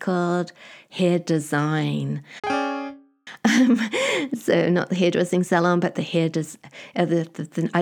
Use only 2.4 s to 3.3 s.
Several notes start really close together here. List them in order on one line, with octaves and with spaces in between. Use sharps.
G#4 G5 C#4 D5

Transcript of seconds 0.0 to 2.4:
called hair design.